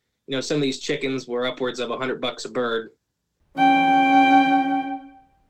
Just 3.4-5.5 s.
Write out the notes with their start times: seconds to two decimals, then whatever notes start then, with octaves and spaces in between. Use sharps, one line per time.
3.58 C#4 G5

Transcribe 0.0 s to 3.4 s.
you know some of these chickens were upwards of a hundred bucks a bird.